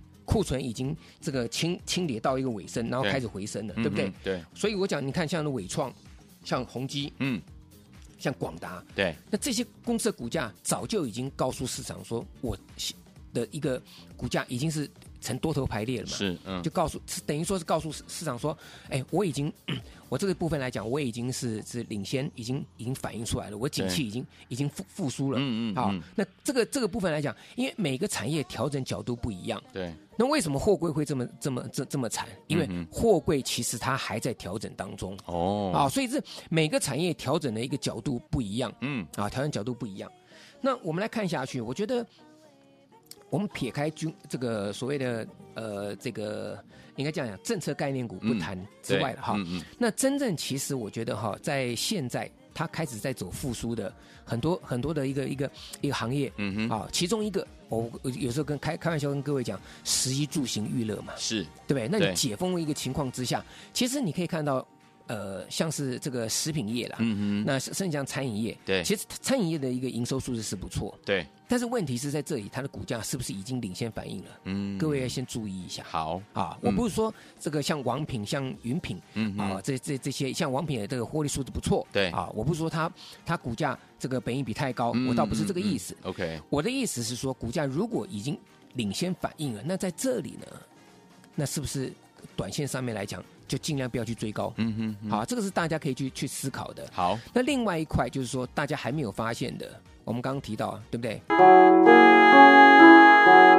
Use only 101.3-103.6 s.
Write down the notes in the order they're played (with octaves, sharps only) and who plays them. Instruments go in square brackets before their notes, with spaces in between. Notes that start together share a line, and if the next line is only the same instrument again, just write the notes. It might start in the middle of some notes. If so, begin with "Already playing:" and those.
Already playing: [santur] E4 [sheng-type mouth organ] G#4
[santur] F#3
[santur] A#3 [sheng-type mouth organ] G#4
[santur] C#4
E4
F#3